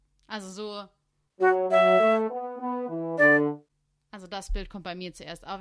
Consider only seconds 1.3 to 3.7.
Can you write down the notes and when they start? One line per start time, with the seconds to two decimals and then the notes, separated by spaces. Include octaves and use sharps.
1.41 F#3 F#4
1.71 F#3 E5
2.00 A3
2.30 B3
2.60 B3
2.89 E3
3.18 D3 D5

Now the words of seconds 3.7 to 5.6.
Also das Bild kommt bei mir zuerst auf.